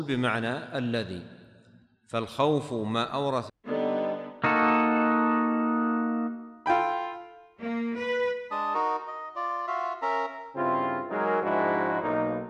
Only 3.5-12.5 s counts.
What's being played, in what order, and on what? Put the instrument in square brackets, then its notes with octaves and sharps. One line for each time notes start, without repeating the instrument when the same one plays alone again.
[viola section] D3 B3 [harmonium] G3 D#4
[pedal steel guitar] A#3 D#4 F#4 A4
[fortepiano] F4 A4 G5 B5
[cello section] A#3
B4
[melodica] G#3 D4 A5 D#6
D#4 F#4 A#4
D#5
F4 D5
F4 F#4 E5 F5
C#4 A#4 E5 A#5
[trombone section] G2 C#3 C4 E4 F4
F#3 G#3 D#4 G#4 A#4
G#2 F3 G#3 D4 E4 F#4
B1 A#3 D#4